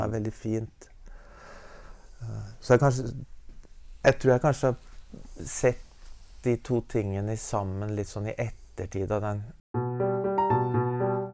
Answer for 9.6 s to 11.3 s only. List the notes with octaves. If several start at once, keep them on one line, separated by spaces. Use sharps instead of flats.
B2
G3
G3
A#5
B2 A5
B2
G3